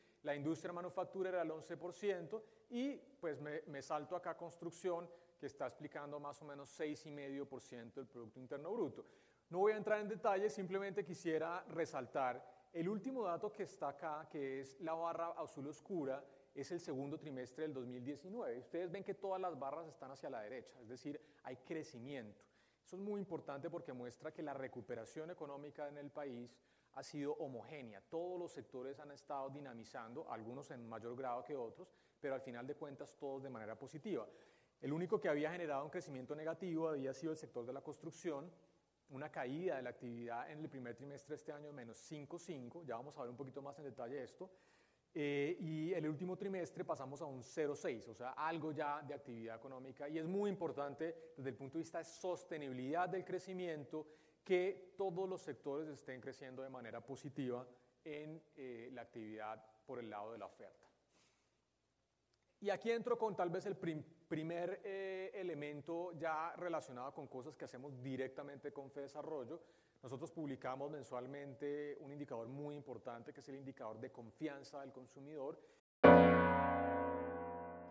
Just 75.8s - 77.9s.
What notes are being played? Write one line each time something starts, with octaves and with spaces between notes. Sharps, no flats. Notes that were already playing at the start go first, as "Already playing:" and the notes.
F2 B3 C#4 D5